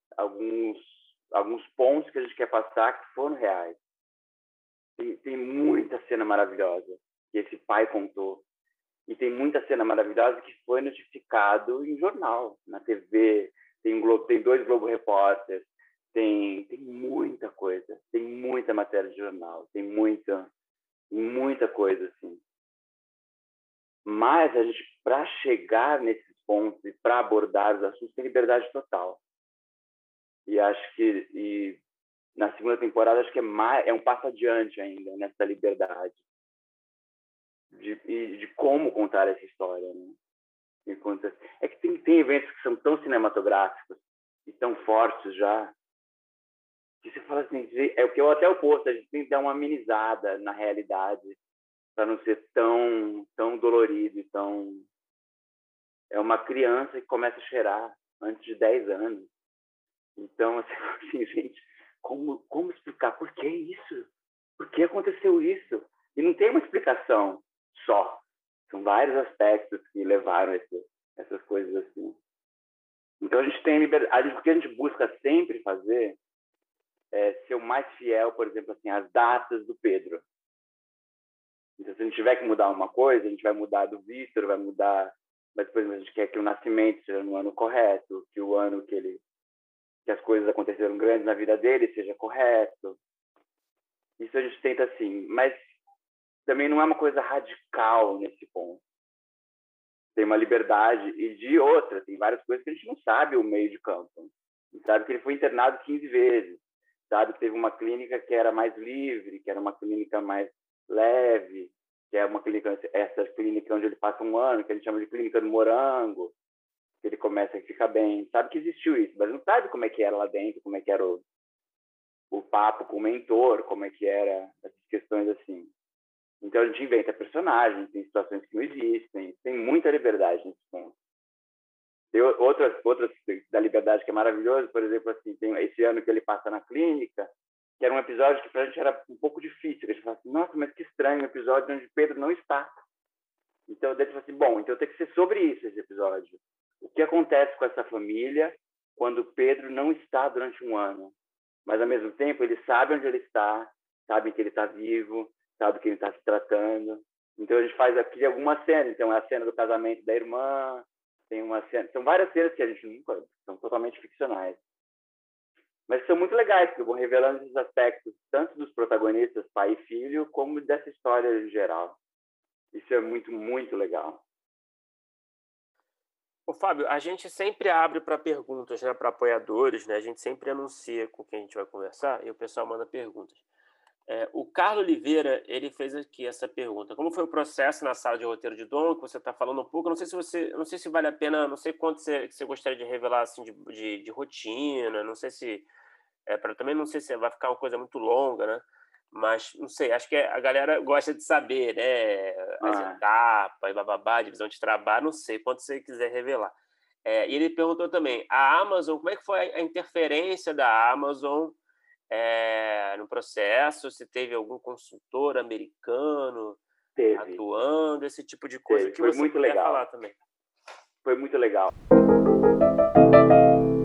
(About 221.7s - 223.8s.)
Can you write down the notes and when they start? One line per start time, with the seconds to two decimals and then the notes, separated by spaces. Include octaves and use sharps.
221.91 E3 G#3 C4 A#4 C5
222.09 G#4 A#4
222.26 G4 A4
222.43 G#4 A#4
222.61 D5 E5
222.78 D5 E5
222.95 C3 E3 A3 D#5 F5
223.13 D5 E5
223.30 D#5 F5